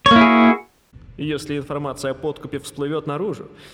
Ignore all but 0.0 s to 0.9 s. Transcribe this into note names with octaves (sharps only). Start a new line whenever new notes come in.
A#3 E4 F#4 G#4 C#5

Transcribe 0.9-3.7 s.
Если информация о подкупе всплывет наружу,